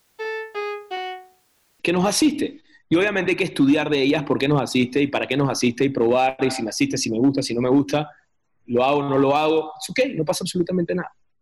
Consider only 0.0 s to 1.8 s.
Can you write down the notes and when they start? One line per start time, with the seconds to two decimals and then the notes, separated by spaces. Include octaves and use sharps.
0.19 A4
0.55 G#4
0.91 F#4